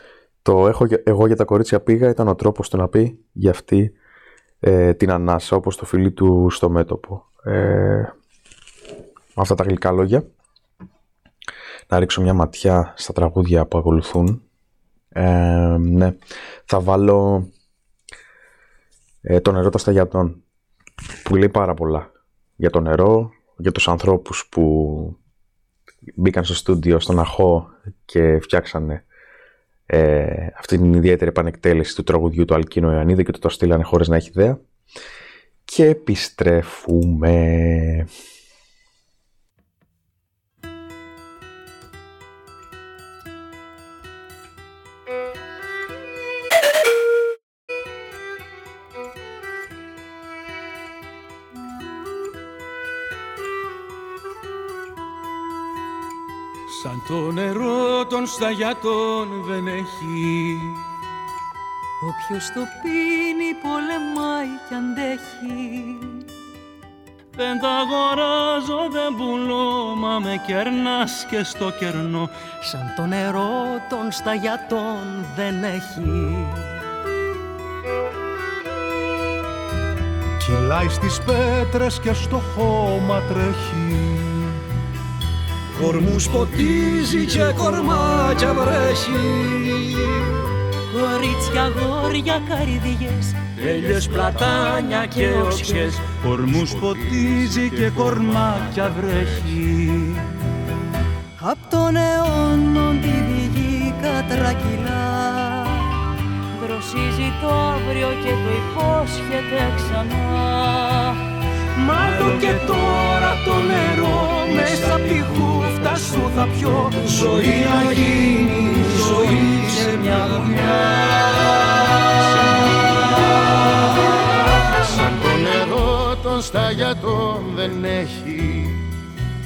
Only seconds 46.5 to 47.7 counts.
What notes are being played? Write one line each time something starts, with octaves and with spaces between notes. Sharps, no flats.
E5
D5
D#5
A#4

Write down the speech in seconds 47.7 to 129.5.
Σαν το νερό των σταγιάτων δεν έχει Όποιος το πίνει πολεμάει κι αντέχει. Δεν τα αγοράζω, δεν πουλώ, μα με κερνάς και στο κερνό. Σαν το νερό των σταγιατών δεν έχει. Κυλάει στις πέτρες και στο χώμα τρέχει. Κορμούς ποτίζει και κορμάκια βρέχει Κορίτσια, γόρια, καρδιές Τέλειες, πλατάνια και οξιές Κορμούς ποτίζει και κορμάκια βρέχει. Απ' τον αιώνων τη διγή κατρακυλά Δροσίζει το αύριο και το υπόσχεται ξανά Μα εδώ και τώρα το νερό μέσα απ' τη χούφτα σου θα πιω. Ζωή να γίνει, ζωή σε μια γωνιά. Σαν το νερό των σταγιατών δεν έχει.